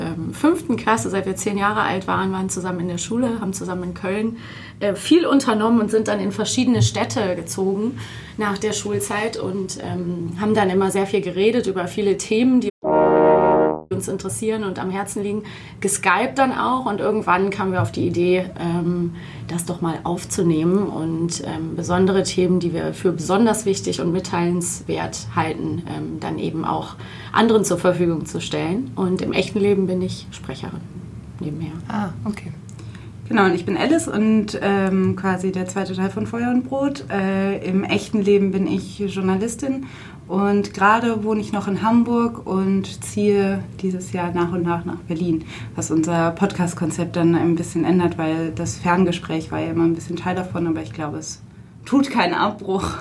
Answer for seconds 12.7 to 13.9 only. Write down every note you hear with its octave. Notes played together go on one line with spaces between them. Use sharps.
D#2 F#3 D#4 A#4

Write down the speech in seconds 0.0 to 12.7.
ähm, fünften Klasse, seit wir zehn Jahre alt waren, waren zusammen in der Schule, haben zusammen in Köln äh, viel unternommen und sind dann in verschiedene Städte gezogen nach der Schulzeit und ähm, haben dann immer sehr viel geredet über viele Themen, die